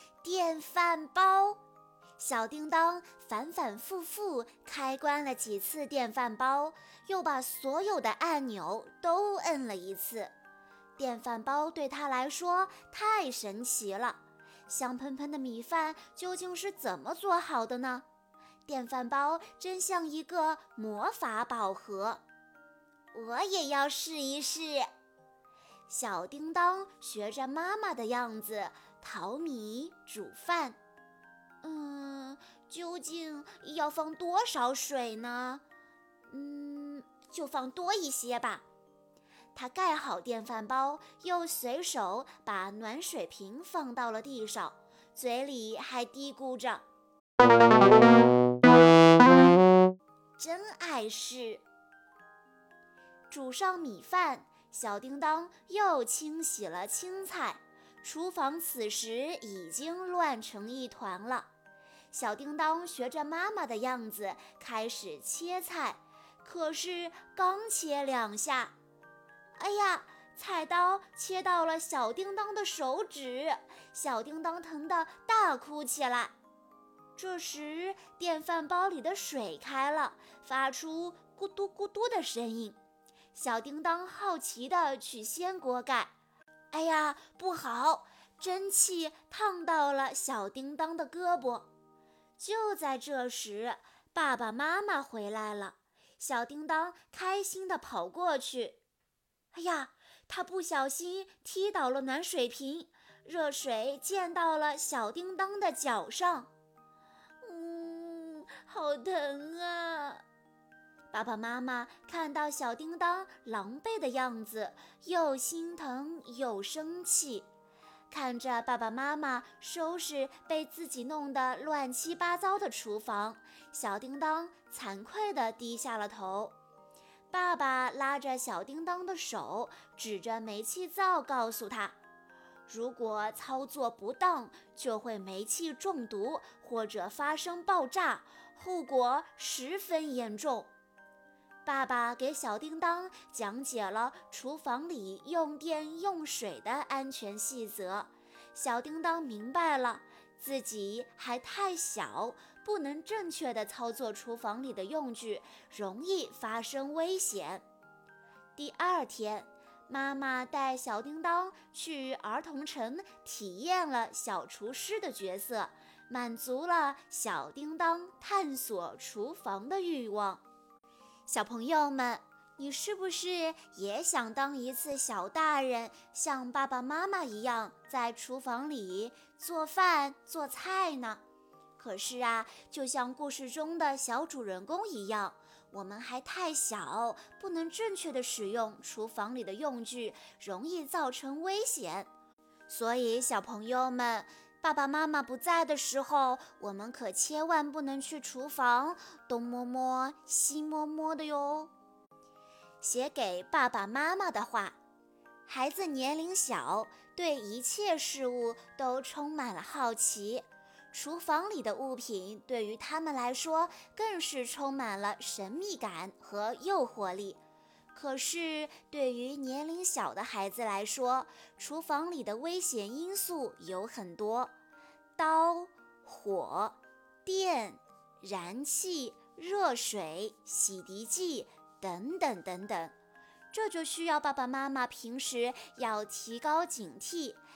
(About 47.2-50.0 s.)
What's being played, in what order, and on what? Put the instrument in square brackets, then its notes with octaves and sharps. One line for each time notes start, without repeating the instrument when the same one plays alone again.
[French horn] A#2 [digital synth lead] B3
[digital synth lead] A#3
A#3
[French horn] B2 [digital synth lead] A3
[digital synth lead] G3
A3
A#3
[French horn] E3 [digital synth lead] B3
[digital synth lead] B3
[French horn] F3 [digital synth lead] C4
[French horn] F#3